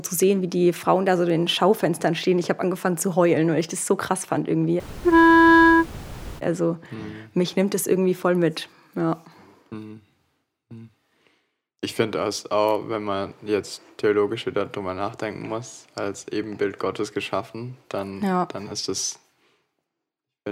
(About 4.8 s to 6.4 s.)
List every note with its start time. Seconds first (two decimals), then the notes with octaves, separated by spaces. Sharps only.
5.05 F4
5.11 E4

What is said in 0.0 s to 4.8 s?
zu sehen, wie die Frauen da so in den Schaufenstern stehen. Ich habe angefangen zu heulen, weil ich das so krass fand irgendwie.